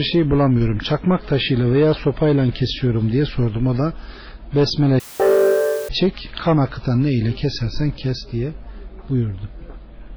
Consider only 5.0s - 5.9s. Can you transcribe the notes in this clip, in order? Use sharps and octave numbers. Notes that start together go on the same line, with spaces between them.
G4 A4 C5 D5